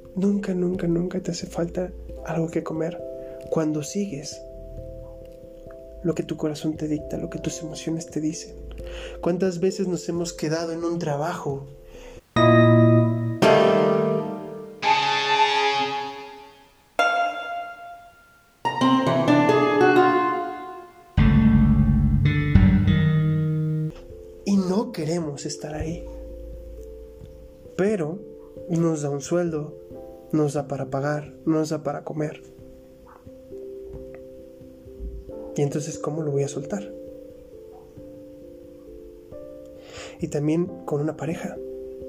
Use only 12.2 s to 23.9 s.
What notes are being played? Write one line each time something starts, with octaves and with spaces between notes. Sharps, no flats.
A#2 E4 D#5 D#6 A#6
D#3 G3 A3 A#3 D#4
C#3 G#4 A5
F5
A#5
C4
E3
D4
G#4
F#4
F4
G1 C#2 D3 A3
D3
G1 F#2 F#3 G3
D#3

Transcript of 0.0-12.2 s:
Nunca, nunca, nunca te hace falta algo que comer cuando sigues lo que tu corazón te dicta, lo que tus emociones te dicen. ¿Cuántas veces nos hemos quedado en un trabajo